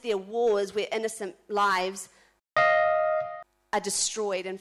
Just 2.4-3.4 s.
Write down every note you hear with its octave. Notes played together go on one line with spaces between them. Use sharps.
D#5 F5